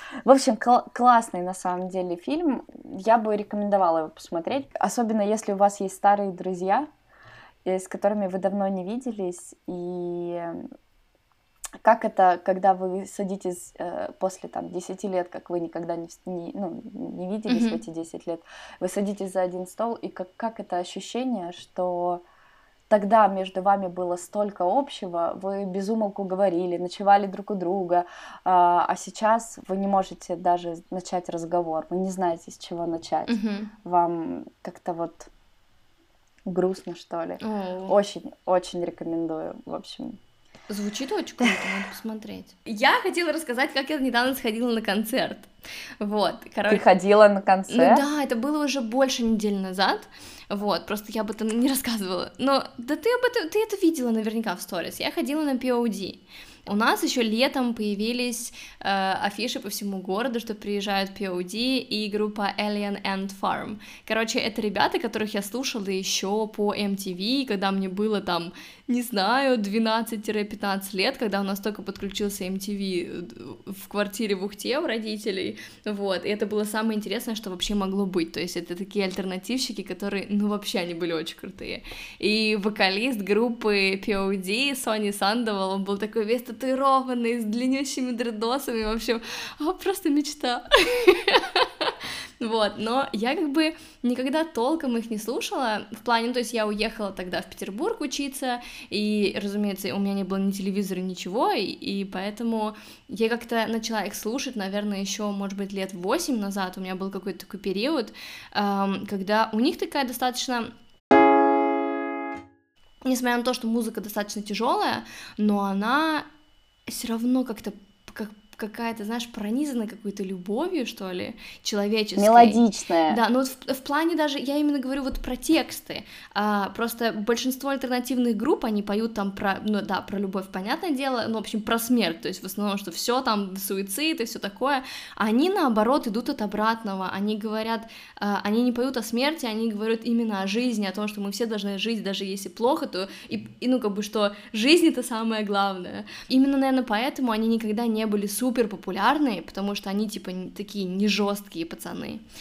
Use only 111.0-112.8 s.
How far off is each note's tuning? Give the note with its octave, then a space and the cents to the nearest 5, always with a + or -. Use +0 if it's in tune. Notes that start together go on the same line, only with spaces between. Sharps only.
C#4 +0 E4 +30 G#4 +0